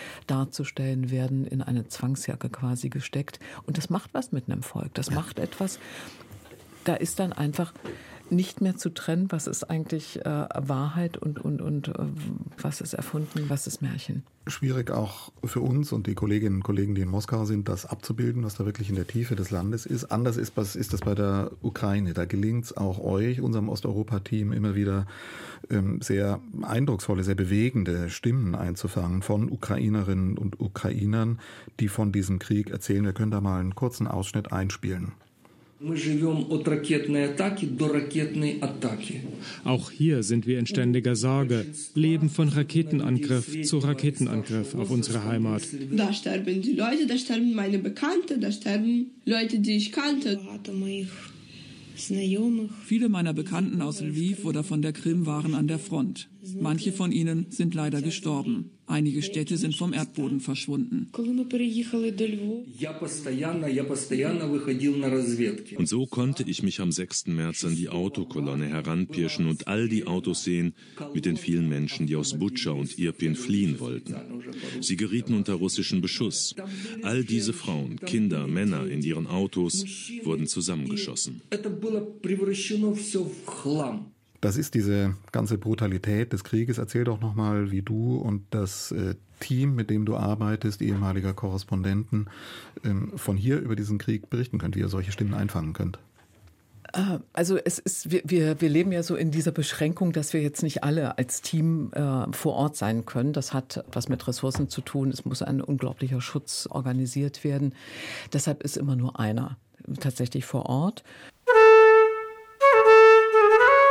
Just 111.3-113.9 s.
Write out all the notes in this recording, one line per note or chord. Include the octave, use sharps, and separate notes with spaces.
B4
A4
C#5
A4
A4
A4
G#4
A4
B4
C#5